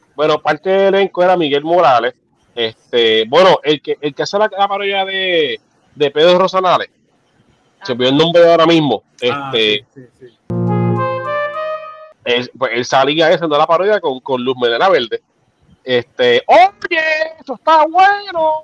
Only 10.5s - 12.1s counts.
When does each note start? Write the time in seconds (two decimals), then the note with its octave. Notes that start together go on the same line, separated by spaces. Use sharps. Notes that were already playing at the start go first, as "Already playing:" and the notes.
Already playing: A#2 F3
10.68 G#4
10.97 C5
11.26 D5
11.54 D#5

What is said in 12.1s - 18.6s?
Él, pues, él salía haciendo la parodia con, con Luz Medina Verde. Este, oye, eso está bueno.